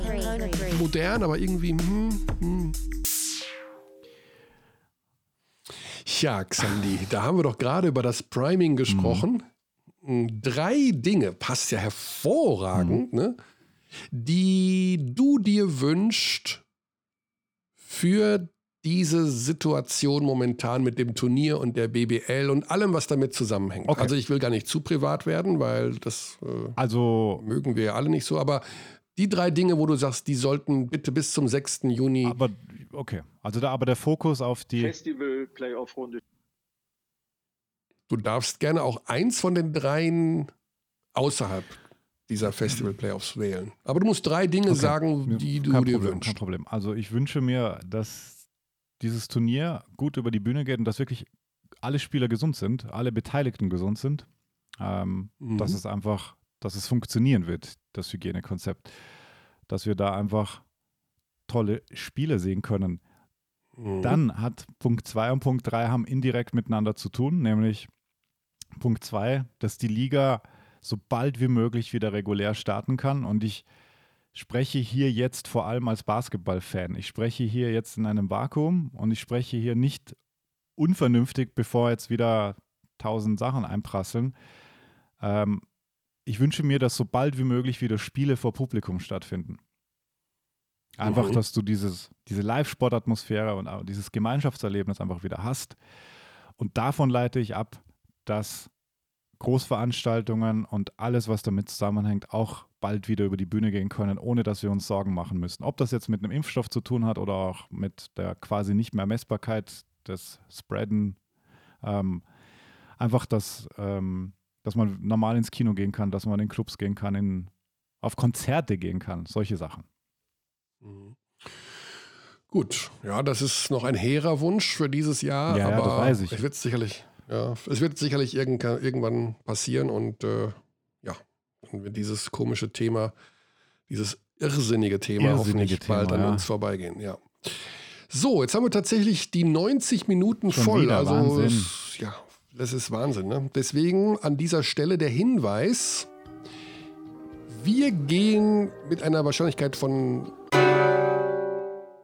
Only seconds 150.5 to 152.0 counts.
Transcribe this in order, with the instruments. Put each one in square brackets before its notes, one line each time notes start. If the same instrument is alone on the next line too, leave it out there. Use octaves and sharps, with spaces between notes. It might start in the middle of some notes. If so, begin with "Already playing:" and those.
[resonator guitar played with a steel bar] C#3 G3 F#4 D5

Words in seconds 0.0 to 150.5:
modern, aber irgendwie. Hm, hm. Ja, Xandi, da haben wir doch gerade über das Priming gesprochen. Mhm. Drei Dinge, passt ja hervorragend, mhm. ne, die du dir wünschst für diese Situation momentan mit dem Turnier und der BBL und allem, was damit zusammenhängt. Okay. Also ich will gar nicht zu privat werden, weil das äh, also, mögen wir ja alle nicht so, aber die drei Dinge, wo du sagst, die sollten bitte bis zum 6. Juni. Aber okay, also da aber der Fokus auf die Festival-Playoff-Runde. Du darfst gerne auch eins von den dreien außerhalb dieser Festival-Playoffs wählen. Aber du musst drei Dinge okay. sagen, die du kein dir Problem, wünschst. Kein Problem. Also ich wünsche mir, dass dieses Turnier gut über die Bühne geht und dass wirklich alle Spieler gesund sind, alle Beteiligten gesund sind. Ähm, mhm. Dass es einfach, dass es funktionieren wird, das Hygienekonzept. Dass wir da einfach tolle Spiele sehen können. Mhm. Dann hat Punkt 2 und Punkt 3 haben indirekt miteinander zu tun, nämlich Punkt 2, dass die Liga so bald wie möglich wieder regulär starten kann. Und ich spreche hier jetzt vor allem als Basketballfan. Ich spreche hier jetzt in einem Vakuum und ich spreche hier nicht unvernünftig, bevor jetzt wieder tausend Sachen einprasseln. Ähm, ich wünsche mir, dass so bald wie möglich wieder Spiele vor Publikum stattfinden. Einfach, mhm. dass du dieses, diese Live-Sportatmosphäre und dieses Gemeinschaftserlebnis einfach wieder hast. Und davon leite ich ab, dass Großveranstaltungen und alles, was damit zusammenhängt, auch bald wieder über die Bühne gehen können, ohne dass wir uns Sorgen machen müssen. Ob das jetzt mit einem Impfstoff zu tun hat oder auch mit der quasi nicht mehr Messbarkeit des Spreaden. Ähm, einfach, dass, ähm, dass man normal ins Kino gehen kann, dass man in Clubs gehen kann, in, auf Konzerte gehen kann, solche Sachen. Mhm. Gut, ja, das ist noch ein hehrer Wunsch für dieses Jahr, ja, aber ja, das weiß ich. es wird sicherlich ja, es wird sicherlich irgendwann passieren und äh, ja, dann wird dieses komische Thema, dieses irrsinnige Thema irrsinnige hoffentlich Thema, bald an ja. uns vorbeigehen. Ja. So, jetzt haben wir tatsächlich die 90 Minuten Schon voll. wieder, also Wahnsinn. ja, das ist Wahnsinn. Ne? Deswegen an dieser Stelle der Hinweis: Wir gehen mit einer Wahrscheinlichkeit von